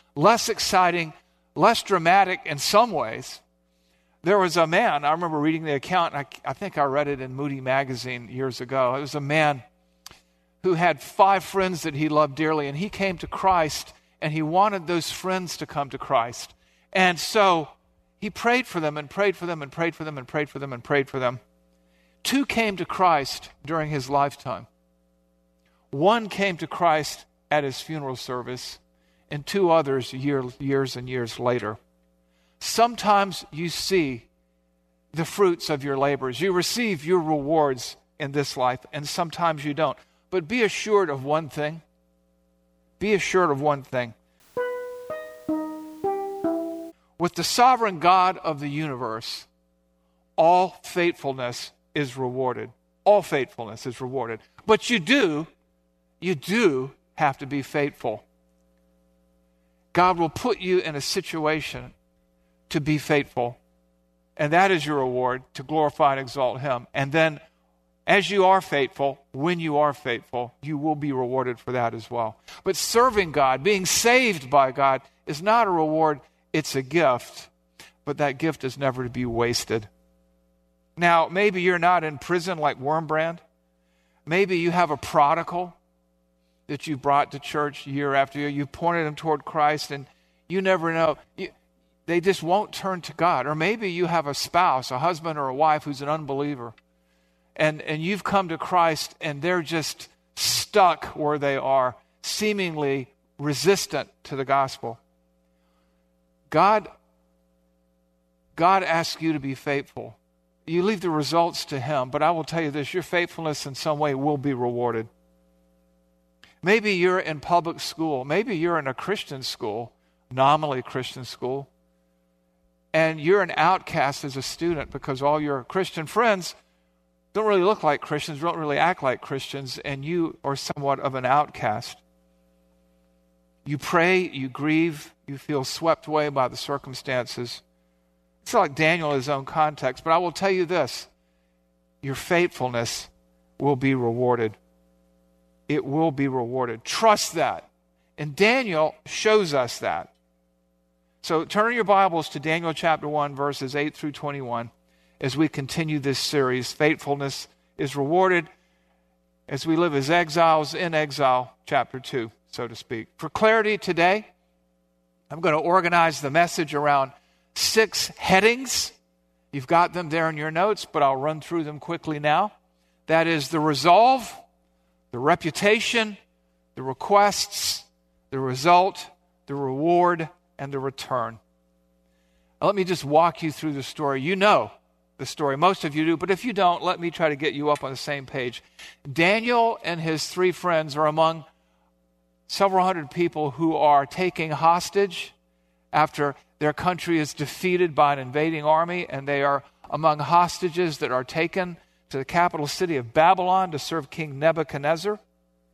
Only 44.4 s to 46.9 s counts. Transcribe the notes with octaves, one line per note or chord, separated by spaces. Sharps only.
B4
D#5
D#4
G4
E4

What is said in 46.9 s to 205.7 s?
With the sovereign God of the universe, all faithfulness is rewarded. All faithfulness is rewarded. But you do, you do have to be faithful. God will put you in a situation to be faithful. And that is your reward to glorify and exalt Him. And then, as you are faithful, when you are faithful, you will be rewarded for that as well. But serving God, being saved by God, is not a reward, it's a gift. But that gift is never to be wasted. Now, maybe you're not in prison like Wurmbrand. Maybe you have a prodigal that you brought to church year after year. You pointed them toward Christ, and you never know. You, they just won't turn to God. Or maybe you have a spouse, a husband or a wife who's an unbeliever, and, and you've come to Christ, and they're just stuck where they are, seemingly resistant to the gospel. God, God asks you to be faithful. You leave the results to Him, but I will tell you this your faithfulness in some way will be rewarded. Maybe you're in public school. Maybe you're in a Christian school, nominally Christian school, and you're an outcast as a student because all your Christian friends don't really look like Christians, don't really act like Christians, and you are somewhat of an outcast. You pray, you grieve, you feel swept away by the circumstances. It's like Daniel in his own context, but I will tell you this your faithfulness will be rewarded it will be rewarded. Trust that. And Daniel shows us that. So turn your Bibles to Daniel chapter 1, verses 8 through 21 as we continue this series. Faithfulness is rewarded as we live as exiles in exile, chapter 2, so to speak. For clarity today, I'm going to organize the message around six headings. You've got them there in your notes, but I'll run through them quickly now. That is the resolve the reputation, the requests, the result, the reward, and the return. Now, let me just walk you through the story. You know the story, most of you do, but if you don't, let me try to get you up on the same page. Daniel and his three friends are among several hundred people who are taking hostage after Their country is defeated by an invading army, and they are among hostages that are taken to the capital city of Babylon to serve King Nebuchadnezzar.